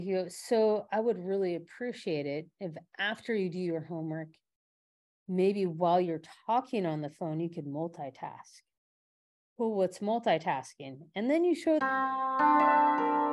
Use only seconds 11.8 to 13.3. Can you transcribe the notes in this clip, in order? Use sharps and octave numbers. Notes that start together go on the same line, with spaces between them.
C4
D4
E5
A#4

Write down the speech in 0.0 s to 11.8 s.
you go, so I would really appreciate it if after you do your homework, maybe while you're talking on the phone, you could multitask. Well, what's multitasking? And then you show